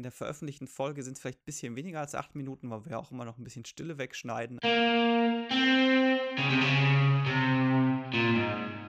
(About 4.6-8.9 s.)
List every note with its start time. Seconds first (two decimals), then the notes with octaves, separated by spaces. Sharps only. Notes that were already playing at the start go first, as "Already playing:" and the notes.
4.63 A#3
5.51 C4
6.38 C#3
6.50 C3
6.61 C#3
7.26 C3
8.14 A#2
8.35 G#2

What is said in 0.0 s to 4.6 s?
der veröffentlichten Folge sind es vielleicht ein bisschen weniger als acht Minuten, weil wir auch immer noch ein bisschen Stille wegschneiden.